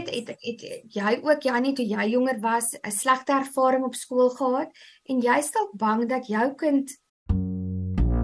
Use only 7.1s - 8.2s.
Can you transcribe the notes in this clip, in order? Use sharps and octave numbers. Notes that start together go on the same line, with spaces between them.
F#2
A#1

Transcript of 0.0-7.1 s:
het, het, het het jy ook Jannie toe jy jonger was 'n slegte ervaring op skool gehad en jy's dalk bang dat jou kind